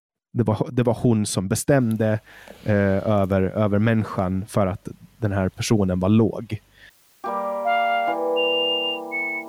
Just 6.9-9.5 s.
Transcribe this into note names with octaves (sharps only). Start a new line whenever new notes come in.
G3 A#3 G4
F5
E3
F7
C#7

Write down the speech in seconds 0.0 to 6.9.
det var, det var hon som bestämde eh, över, över människan för att den här personen var låg.